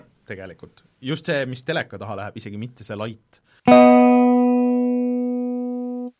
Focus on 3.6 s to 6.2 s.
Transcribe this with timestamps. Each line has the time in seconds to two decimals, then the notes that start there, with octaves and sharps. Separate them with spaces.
3.68 B3 D#5